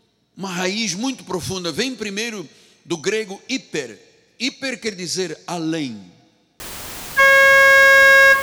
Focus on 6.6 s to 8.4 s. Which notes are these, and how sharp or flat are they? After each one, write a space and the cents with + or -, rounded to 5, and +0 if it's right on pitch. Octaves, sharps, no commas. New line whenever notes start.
C#5 -30